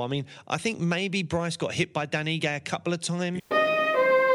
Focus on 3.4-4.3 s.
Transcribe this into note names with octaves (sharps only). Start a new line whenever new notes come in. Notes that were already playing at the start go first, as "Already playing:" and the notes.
D#5
C5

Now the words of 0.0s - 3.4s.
I mean, I think maybe Bryce got hit by Dan Ige a couple of times,